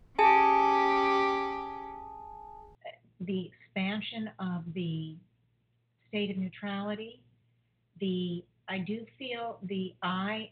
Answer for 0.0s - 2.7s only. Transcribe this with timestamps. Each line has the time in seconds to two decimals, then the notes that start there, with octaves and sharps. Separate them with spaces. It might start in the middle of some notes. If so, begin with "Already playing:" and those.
0.19 C#4 G4 G#4 G#5 A5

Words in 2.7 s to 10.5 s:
the expansion of the state of neutrality. The I do feel the I